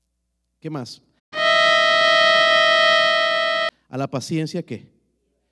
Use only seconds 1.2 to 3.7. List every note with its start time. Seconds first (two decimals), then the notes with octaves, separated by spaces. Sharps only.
1.36 D#5 E5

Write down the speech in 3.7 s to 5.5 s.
A la paciencia, ¿qué?